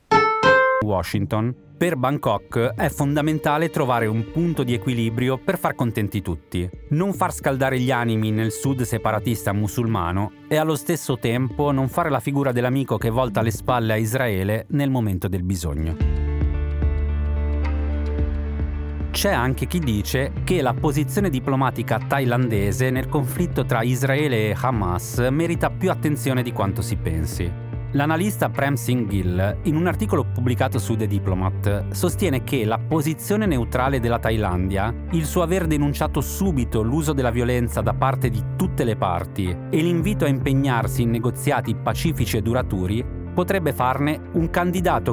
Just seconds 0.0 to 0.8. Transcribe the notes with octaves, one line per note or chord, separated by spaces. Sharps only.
A4
C5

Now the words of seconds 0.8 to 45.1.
Washington, per Bangkok è fondamentale trovare un punto di equilibrio per far contenti tutti, non far scaldare gli animi nel sud separatista musulmano e allo stesso tempo non fare la figura dell'amico che volta le spalle a Israele nel momento del bisogno. C'è anche chi dice che la posizione diplomatica thailandese nel conflitto tra Israele e Hamas merita più attenzione di quanto si pensi. L'analista Prem Singh Gill, in un articolo pubblicato su The Diplomat, sostiene che la posizione neutrale della Thailandia, il suo aver denunciato subito l'uso della violenza da parte di tutte le parti e l'invito a impegnarsi in negoziati pacifici e duraturi potrebbe farne un candidato